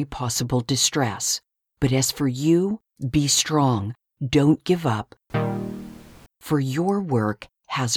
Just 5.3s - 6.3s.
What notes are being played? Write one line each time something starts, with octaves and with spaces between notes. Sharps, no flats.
A#2 D#3 G3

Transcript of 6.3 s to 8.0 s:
for your work has